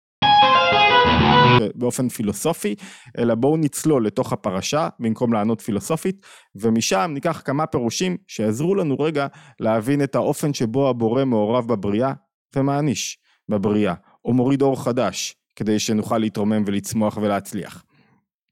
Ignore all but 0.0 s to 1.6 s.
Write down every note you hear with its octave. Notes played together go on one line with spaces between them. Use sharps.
G#5
C5
F5
G#4
B4
E2
D2
B4
B2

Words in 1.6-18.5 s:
באופן פילוסופי, אלא בואו נצלול לתוך הפרשה במקום לענות פילוסופית, ומשם ניקח כמה פירושים שיעזרו לנו רגע להבין את האופן שבו הבורא מעורב בבריאה ומעניש בבריאה, או מוריד אור חדש, כדי שנוכל להתרומם ולצמוח ולהצליח.